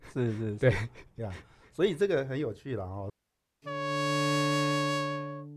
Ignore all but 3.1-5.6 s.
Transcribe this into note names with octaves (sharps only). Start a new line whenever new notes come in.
D3 C#5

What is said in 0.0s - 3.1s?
是是，是。对。呀，所以这个很有趣了哦。